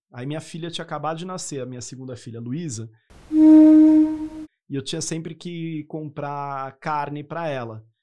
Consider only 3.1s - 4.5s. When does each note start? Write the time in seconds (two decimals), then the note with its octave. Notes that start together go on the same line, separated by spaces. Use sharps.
3.31 D#4